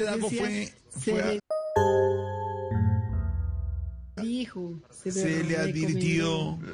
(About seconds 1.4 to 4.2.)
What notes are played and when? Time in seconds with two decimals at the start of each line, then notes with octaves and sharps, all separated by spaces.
1.50 D#5
1.76 G2 G4 G#4 C5 A5 G#6
2.71 F#2 A2
3.09 B1 E2